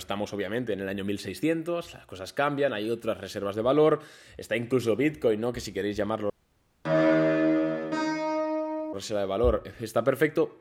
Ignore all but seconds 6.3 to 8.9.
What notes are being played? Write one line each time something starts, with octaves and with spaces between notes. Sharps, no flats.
D#2
D#4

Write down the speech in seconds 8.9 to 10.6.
reserva de valor está perfecto,